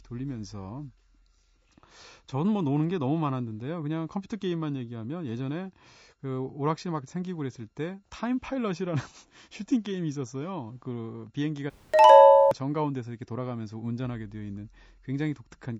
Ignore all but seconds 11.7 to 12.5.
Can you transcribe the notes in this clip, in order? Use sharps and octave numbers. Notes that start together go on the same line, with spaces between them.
D#5
A5
B5
C#5